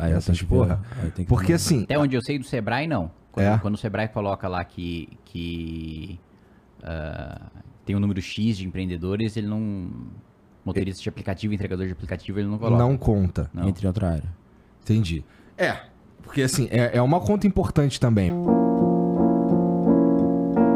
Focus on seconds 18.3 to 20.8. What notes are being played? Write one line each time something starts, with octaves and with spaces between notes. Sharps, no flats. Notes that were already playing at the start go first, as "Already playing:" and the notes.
Already playing: F3
A#3 C#4 E4
F3
A#3 C#4 E4
F3
A#3 C#4 E4
F3
A#3 C#4 E4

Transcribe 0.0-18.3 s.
Aí eu Essas ver, porra. aí tem que Porque assim, Até onde eu sei do Sebrae, não. Quando, É? quando o Sebrae coloca lá que, que ah, tem um número X de empreendedores, ele não, Motorista de aplicativo, entregador de aplicativo, ele não coloca. Não conta. Não. Entre outra área. Entendi. É, porque assim, é, é uma conta importante também.